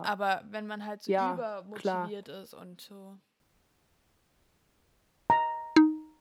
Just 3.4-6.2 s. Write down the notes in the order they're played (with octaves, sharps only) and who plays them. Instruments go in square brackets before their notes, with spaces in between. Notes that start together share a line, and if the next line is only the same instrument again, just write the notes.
[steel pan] A#5
[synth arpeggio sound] D#4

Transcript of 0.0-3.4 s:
aber wenn man halt so Ja, übermotiviert ist und so,